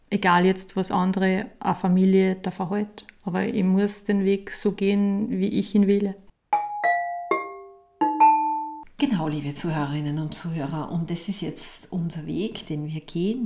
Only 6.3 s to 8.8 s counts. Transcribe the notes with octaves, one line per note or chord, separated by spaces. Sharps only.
G#5
F5
G4
D#4
A5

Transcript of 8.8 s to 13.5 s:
Genau, liebe Zuhörerinnen und Zuhörer, und das ist jetzt unser Weg, den wir gehen.